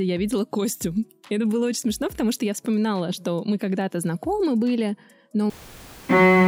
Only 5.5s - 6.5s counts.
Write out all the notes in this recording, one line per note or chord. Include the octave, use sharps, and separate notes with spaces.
F#3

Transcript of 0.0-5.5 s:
я видела Костю. Это было очень смешно, потому что я вспоминала, что мы когда-то знакомы были, но